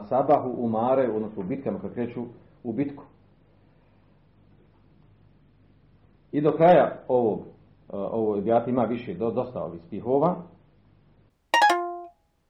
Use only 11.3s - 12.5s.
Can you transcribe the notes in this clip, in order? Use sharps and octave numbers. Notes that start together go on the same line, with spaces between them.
A#5
G#5
F4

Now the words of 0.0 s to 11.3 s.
sabahu umaraju, odnosno u bitkama kad kreću u bitku. I do kraja ovog, uh, ovo ima više, do, dosta ovih stihova,